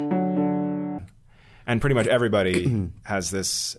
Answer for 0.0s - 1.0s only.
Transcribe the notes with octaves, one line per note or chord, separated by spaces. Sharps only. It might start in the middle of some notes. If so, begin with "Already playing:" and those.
Already playing: D3
F#3
D3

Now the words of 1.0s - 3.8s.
think. And pretty much everybody has this